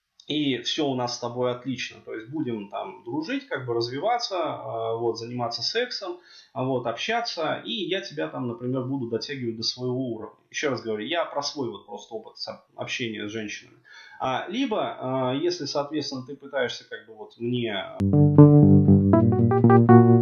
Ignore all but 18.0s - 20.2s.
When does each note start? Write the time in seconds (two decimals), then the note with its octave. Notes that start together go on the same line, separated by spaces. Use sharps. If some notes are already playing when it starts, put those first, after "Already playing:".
Already playing: G2
18.13 D3
18.38 D3
18.63 G2
18.88 G2
19.13 A#2 E4
19.32 F#4
19.39 A#2
19.51 G4
19.64 A#2
19.70 G4
19.89 A#2 F#4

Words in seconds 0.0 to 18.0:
и все у нас с тобой отлично, то есть будем там дружить, как бы развиваться, э, вот, заниматься сексом, вот, общаться, и я тебя там, например, буду дотягивать до своего уровня. Еще раз говорю, я про свой вот просто опыт общения с женщинами. А, либо, э, если, соответственно, ты пытаешься как бы вот мне